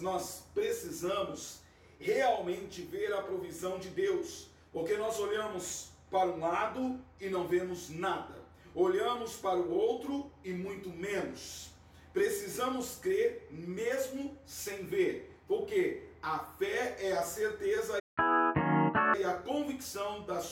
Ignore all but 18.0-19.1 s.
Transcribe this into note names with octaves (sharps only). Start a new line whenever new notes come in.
B3 E4 G#4
D#3 F#3 A#3 C#4
A3 D4 F#4 A4 C#5